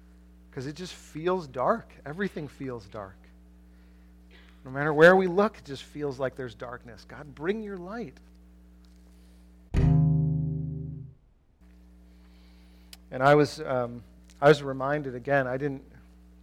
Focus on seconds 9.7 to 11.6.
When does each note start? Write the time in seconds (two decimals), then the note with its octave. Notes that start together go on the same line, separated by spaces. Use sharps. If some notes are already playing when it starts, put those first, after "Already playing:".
9.74 D#2 C3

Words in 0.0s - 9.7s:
because it just feels dark. Everything feels dark. No matter where we look it just feels like there's darkness. God bring your light.